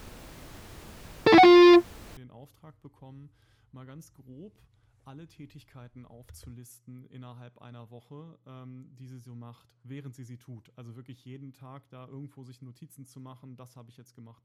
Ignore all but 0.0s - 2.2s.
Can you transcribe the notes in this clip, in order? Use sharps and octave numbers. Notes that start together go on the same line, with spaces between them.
A4
E4
F#5
F4